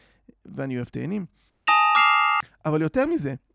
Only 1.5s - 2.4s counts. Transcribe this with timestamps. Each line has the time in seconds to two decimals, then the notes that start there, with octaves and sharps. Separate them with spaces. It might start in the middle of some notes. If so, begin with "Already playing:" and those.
1.67 G#5 A5 D#6 A#6 E7 F7
1.95 D6 F6 C7 E7 F7